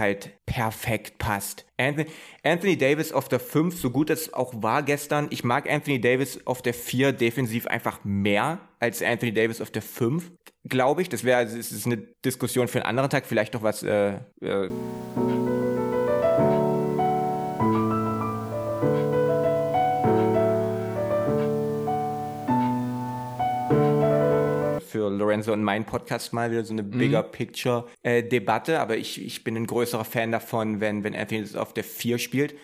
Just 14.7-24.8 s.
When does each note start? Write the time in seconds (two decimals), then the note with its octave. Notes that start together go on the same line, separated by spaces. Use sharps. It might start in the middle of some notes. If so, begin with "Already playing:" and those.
Already playing: B2 F#3 A3
15.16 B2 F#3 A3
15.46 B4
15.62 B4
15.76 A4
15.92 B4
16.08 D5
16.22 E5
16.37 D3 F#3 A3
16.98 F#5
17.60 A2 A3 B5
17.75 D6
17.91 E6
18.06 E6
18.21 D6
18.52 D5
18.67 D5
18.82 D3 A3 B4
19.13 B4
19.28 E5
19.44 E5
19.74 F#5
20.04 A2 F#3 A3
20.34 E5
20.96 D5
21.10 D5
21.27 D3 A3
21.87 F#5
22.48 B2 B3 A5
23.39 F#5
23.70 D3 A3
24.01 E5
24.10 D5
24.21 B4
24.31 A4
24.46 B4
24.62 D5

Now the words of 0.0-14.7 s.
halt perfekt passt. Anthony, Anthony Davis auf der 5, so gut es auch war gestern. Ich mag Anthony Davis auf der 4 defensiv einfach mehr als Anthony Davis auf der 5 glaube ich. Das wäre, es ist eine Diskussion für einen anderen Tag, vielleicht noch was äh, äh,